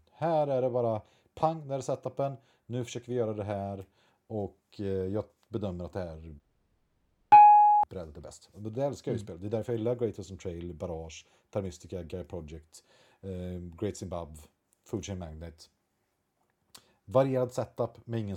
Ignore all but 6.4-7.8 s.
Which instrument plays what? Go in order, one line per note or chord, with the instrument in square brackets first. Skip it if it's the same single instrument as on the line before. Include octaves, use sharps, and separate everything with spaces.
[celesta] G#5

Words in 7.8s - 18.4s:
brädet är bäst. Det älskar jag ju spel. Det är därför jag gillar Great Western Trail, Barrage, Termistica, Gaia Project, eh, Great Zimbabwe, Food Chain Magnet. Varierad setup med ingen